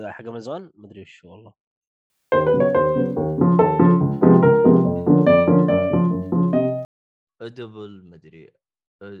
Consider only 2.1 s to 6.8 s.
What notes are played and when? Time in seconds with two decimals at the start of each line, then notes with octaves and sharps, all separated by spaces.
2.32 D#2 C5
2.47 B4
2.54 C#3 F#3 B3
2.60 C#5
2.74 D#2 C5
2.95 C#3 F#3 B3
3.16 D#2
3.38 C#3 F3
3.59 D#2 A4
3.79 C#3 F3
4.00 C#2
4.21 C3 F3 G#3 B3
4.42 C#2 A#4
4.64 C3 F3 G#3 B3
4.85 F2
5.06 D3 F3 A#3 C#4
5.26 F2 D5
5.47 D3 F3 A#3 C#4
5.68 F#2 D5
5.90 C#3 F3
6.11 F#2
6.32 C#3 F3
6.53 C3 D#5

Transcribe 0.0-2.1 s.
حق امازون مدري وش والله.